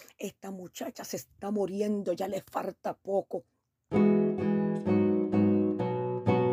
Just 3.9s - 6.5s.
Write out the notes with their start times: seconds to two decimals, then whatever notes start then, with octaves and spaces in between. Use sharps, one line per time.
3.91 E3 G#3 B3 F#4
4.38 E3 G#3 B3 F#4
4.86 G#2 F#3 B3 F#4
5.32 G#2 F#3 B3 F#4
5.79 B2 F#3 B3 F#4
6.26 B2 F#3 B3 F#4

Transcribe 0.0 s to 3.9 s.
esta muchacha se está muriendo, ya le falta poco.